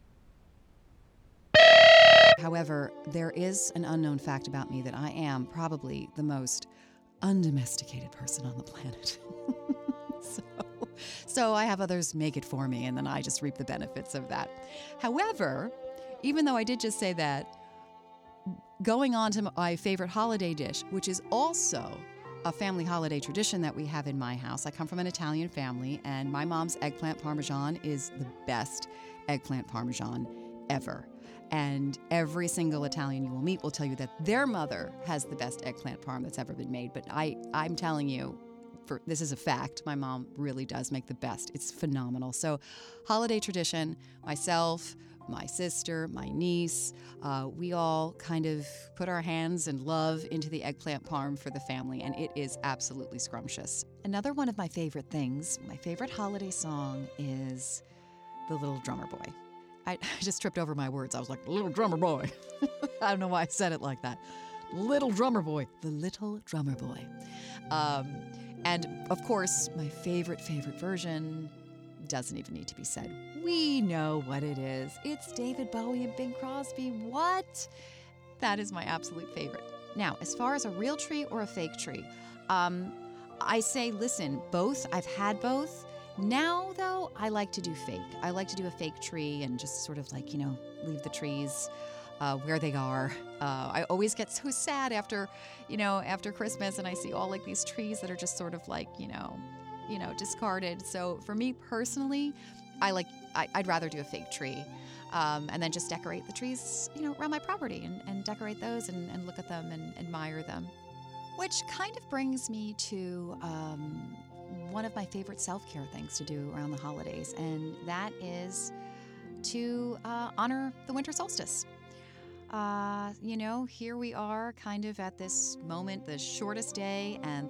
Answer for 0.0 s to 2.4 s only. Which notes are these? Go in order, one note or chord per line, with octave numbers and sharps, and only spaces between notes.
D#5 E5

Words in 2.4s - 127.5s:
However, there is an unknown fact about me that I am probably the most undomesticated person on the planet. so, so I have others make it for me, and then I just reap the benefits of that. However, even though I did just say that, going on to my favorite holiday dish, which is also a family holiday tradition that we have in my house. I come from an Italian family, and my mom's eggplant parmesan is the best eggplant parmesan ever. And every single Italian you will meet will tell you that their mother has the best eggplant parm that's ever been made. But I, I'm telling you, for this is a fact. My mom really does make the best. It's phenomenal. So, holiday tradition. Myself, my sister, my niece, uh, we all kind of put our hands and love into the eggplant parm for the family, and it is absolutely scrumptious. Another one of my favorite things, my favorite holiday song is "The Little Drummer Boy." I, I just tripped over my words. I was like, "Little Drummer Boy." I don't know why I said it like that. Little Drummer Boy, the Little Drummer Boy. Um, and of course, my favorite, favorite version doesn't even need to be said. We know what it is. It's David Bowie and Bing Crosby. What? That is my absolute favorite. Now, as far as a real tree or a fake tree, um, I say, listen, both. I've had both. Now, though, I like to do fake. I like to do a fake tree and just sort of like, you know, leave the trees uh, where they are. Uh, I always get so sad after, you know, after Christmas, and I see all like these trees that are just sort of like, you know, you know, discarded. So for me personally, I like I, would rather do a fake tree, um, and then just decorate the trees, you know, around my property and, and decorate those and, and look at them and admire them. Which kind of brings me to um, one of my favorite self care things to do around the holidays, and that is to uh, honor the winter solstice. Uh, you know, here we are kind of at this moment, the shortest day and